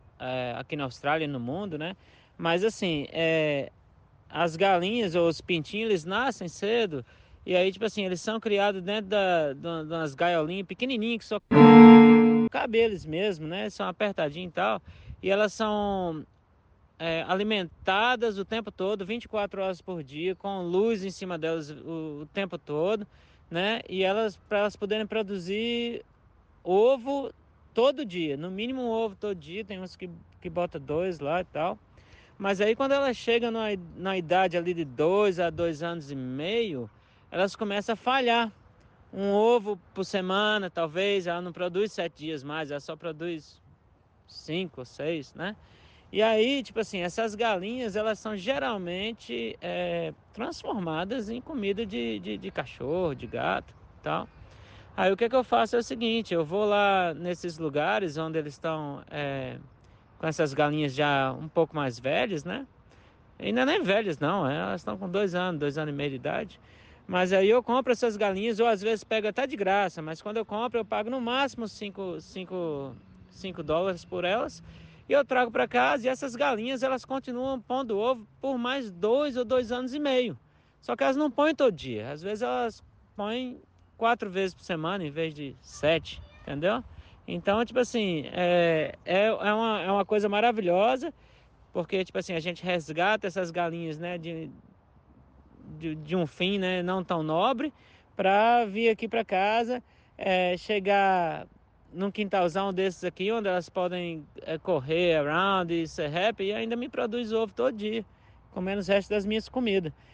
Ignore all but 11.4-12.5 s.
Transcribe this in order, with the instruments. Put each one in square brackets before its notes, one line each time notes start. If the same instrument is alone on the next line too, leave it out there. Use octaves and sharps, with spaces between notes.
[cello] D3 A#3